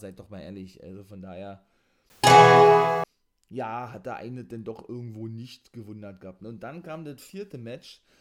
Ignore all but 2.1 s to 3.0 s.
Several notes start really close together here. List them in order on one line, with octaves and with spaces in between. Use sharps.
G#4 E3 F#4